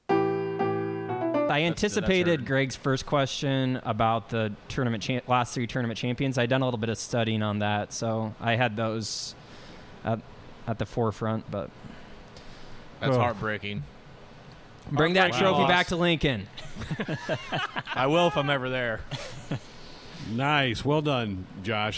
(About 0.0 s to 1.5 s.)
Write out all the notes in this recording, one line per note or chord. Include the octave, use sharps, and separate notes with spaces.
A2 E3 G4
A2 E3 G4
B2 F#4
E4
D4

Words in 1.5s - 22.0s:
I anticipated. Greg's first question about the tournament cha- last three tournament champions. I'd done a little bit of studying on that, so I had those at, at the forefront. But that's Oh. heartbreaking. bring that trophy loss. back to Lincoln. I will if I'm ever there. nice. Well done, Josh.